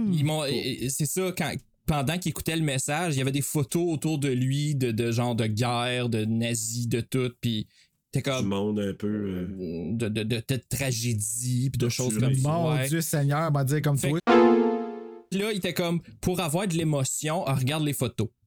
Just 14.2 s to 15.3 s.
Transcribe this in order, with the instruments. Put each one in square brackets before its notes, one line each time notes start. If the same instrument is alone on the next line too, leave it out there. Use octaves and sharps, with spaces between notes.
[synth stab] A#3 B3 F4 G#4 A4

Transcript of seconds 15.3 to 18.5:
que là, il était comme pour avoir de l'émotion, ah, regarde les photos.